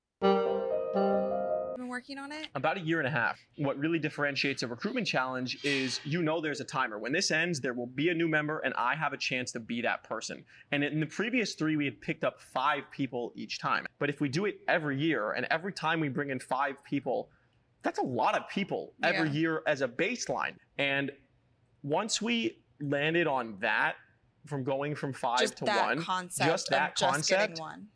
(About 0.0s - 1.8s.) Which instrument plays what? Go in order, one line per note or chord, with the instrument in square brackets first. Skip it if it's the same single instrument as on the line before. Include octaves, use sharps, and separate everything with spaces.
[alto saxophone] G3 [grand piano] A#4
[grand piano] C5
D#5
[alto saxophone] G3 [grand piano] C5
[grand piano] D#5
F5
D#5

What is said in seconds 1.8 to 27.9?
been working on it? About a year and a half. What really differentiates a recruitment challenge is you know there's a timer. When this ends, there will be a new member, and I have a chance to be that person. And in the previous three, we had picked up five people each time. But if we do it every year, and every time we bring in five people, that's a lot of people every Yeah. year as a baseline. And once we landed on that, from going from five Just to one, concept just that just concept, one.